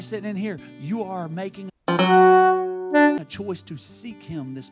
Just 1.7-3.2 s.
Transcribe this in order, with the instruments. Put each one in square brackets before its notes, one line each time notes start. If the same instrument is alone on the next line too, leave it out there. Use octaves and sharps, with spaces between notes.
[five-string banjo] F3
[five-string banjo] F#3 [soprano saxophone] F#4
[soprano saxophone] D4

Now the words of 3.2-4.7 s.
a choice to seek Him this